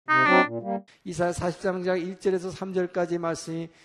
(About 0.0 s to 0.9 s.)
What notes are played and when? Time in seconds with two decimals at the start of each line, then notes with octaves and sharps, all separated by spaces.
0.08 C3 D#4
0.26 F#3 C4 D4 D#4 F#4
0.44 A#2
0.62 G3 A#3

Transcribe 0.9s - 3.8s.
이사 43장 1절에서 3절까지 말씀이